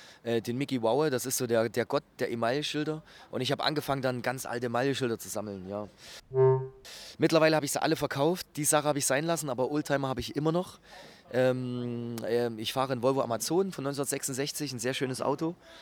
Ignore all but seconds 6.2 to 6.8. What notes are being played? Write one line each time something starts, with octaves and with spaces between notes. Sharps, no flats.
C3